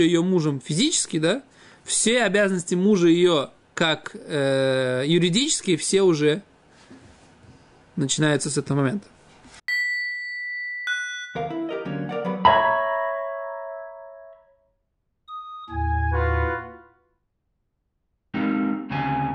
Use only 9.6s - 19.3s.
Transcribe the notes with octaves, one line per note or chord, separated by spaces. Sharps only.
B6
F#6
D#2 A#4 F5
E4
G4 A#4 D#5
D2 D3 F#3 A#3 C#4
A#4 D5 F#5
F#3 G3 B3 B4 F#5 B5
C#5 E5 A#5 B5
D#6
D#2 A2 G#5
F4 F#4 B4
G3 G#3 A#3 C4 D#4
D2 C#3 G3 C4 G#5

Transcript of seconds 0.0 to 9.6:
ее мужем физически, да, все обязанности мужа ее как э, юридические, все уже начинаются с этого момента.